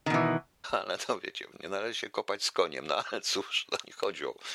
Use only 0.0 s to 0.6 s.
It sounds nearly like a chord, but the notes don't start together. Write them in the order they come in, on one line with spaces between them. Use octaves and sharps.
D#3 B2 E3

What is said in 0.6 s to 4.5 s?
No ale to wiecie, nie należy się kopać z koniem, no ale cóż, to nie chodzi o,